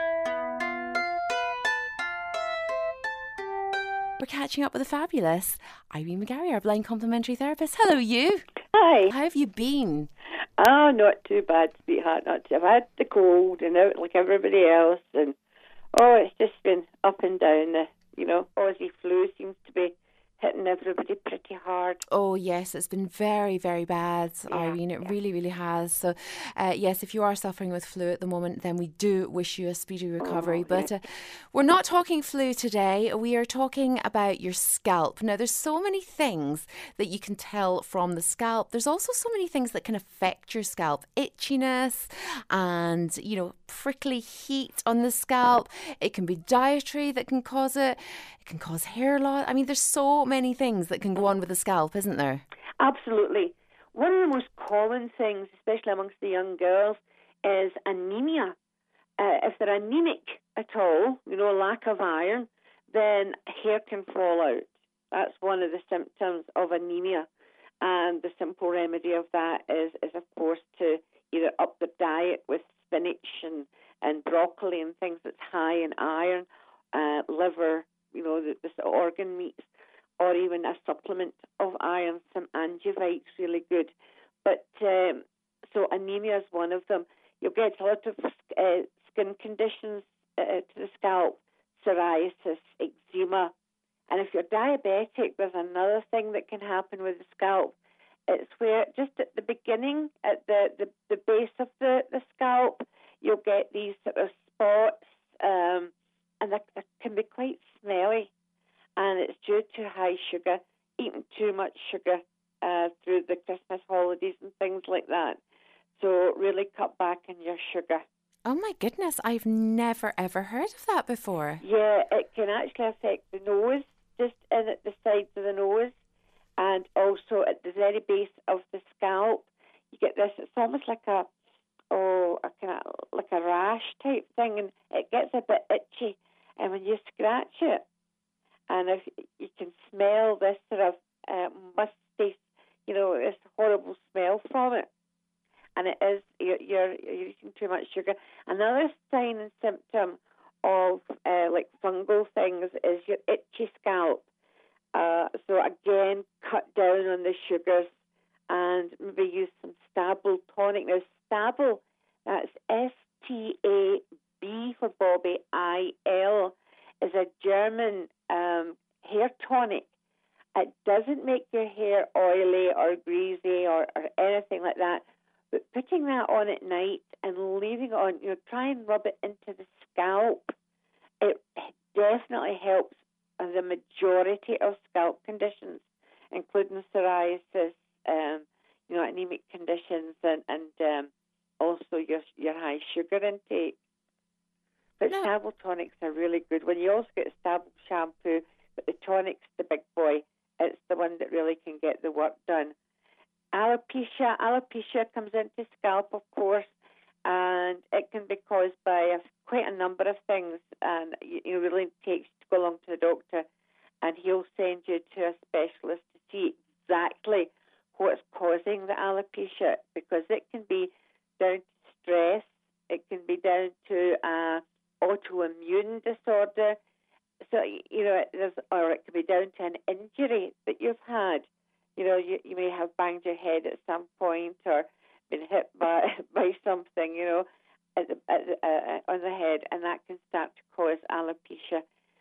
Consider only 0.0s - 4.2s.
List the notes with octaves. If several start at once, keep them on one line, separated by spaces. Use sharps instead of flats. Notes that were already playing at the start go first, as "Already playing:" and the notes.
Already playing: E4
B3
F4
F5
B4
A5
F4
E5
C5
A5
G4
G5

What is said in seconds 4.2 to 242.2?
We're catching up with the fabulous Irene McGarry, our blind complementary therapist. Hello, you. Hi. How have you been? Oh, not too bad, sweetheart. Not too, I've had the cold and out like everybody else, and oh, it's just been up and down. The you know Aussie flu seems to be hitting everybody pretty hard. Oh, yes, it's been very, very bad, Yeah, Irene. It yeah. really, really has. So, uh, yes, if you are suffering with flu at the moment, then we do wish you a speedy recovery. Oh, but uh, we're not talking flu today. We are talking about your scalp. Now, there's so many things that you can tell from the scalp. There's also so many things that can affect your scalp itchiness and, you know, prickly heat on the scalp. It can be dietary that can cause it. It can cause hair loss. I mean, there's so many things that can go on with the scalp, isn't there? Absolutely. One of the most common things, especially amongst the young girls, is anemia. Uh, if they're anemic at all, you know, lack of iron, then hair can fall out. That's one of the symptoms of anemia. And the simple remedy of that is, is of course, to either up the diet with spinach and, and broccoli and things that's high in iron, uh, liver, you know, the, the organ meats, or even a supplement of iron, some angivite's really good. But um, so anemia is one of them. You'll get a lot of uh, skin conditions uh, to the scalp, psoriasis, eczema. And if you're diabetic, there's another thing that can happen with the scalp. It's where just at the beginning, at the, the, the base of the, the scalp, you'll get these sort of spots, um, and they, they can be quite smelly. And it's due to high sugar, eating too much sugar uh, through the Christmas holidays and things like that. So really cut back on your sugar. Oh my goodness, I've never ever heard of that before. Yeah, it can actually affect the nose, just in at the sides of the nose, and also at the very base of the scalp. You get this. It's almost like a oh, a kind of like a rash type thing, and it gets a bit itchy. And when you scratch it, and if you can smell this sort of uh, musty, you know, this horrible smell from it, and it is you're, you're you're eating too much sugar. Another sign and symptom of uh, like fungal things is your itchy scalp. Uh, so again, cut down on the sugars and maybe use some Stabil tonic. Now, Stabil, that's S T A B for Bobby I L, is a German um, hair tonic. It doesn't make your hair oily or greasy or, or anything like that. But putting that on at night and leaving it on, you know, try and rub it into the scalp. It definitely helps the majority of scalp conditions, including psoriasis, um, you know, anemic conditions, and and um, also your your high sugar intake. But No. Stabil tonics are really good. When you also get Stabil shampoo, but the tonic's the big boy. It's the one that really can get the work done. Alopecia, alopecia comes into scalp, of course, and it can be caused by a, quite a number of things. And you, you really takes to go along to the doctor, and he'll send you to a specialist to see exactly what's causing the alopecia, because it can be down to stress, it can be down to uh, autoimmune disorder. So you know, or it can be down to an injury that you've had. You know, you, you may have banged your head at some point or been hit by by something. You know, at the, at the, uh, on the head, and that can start to cause alopecia.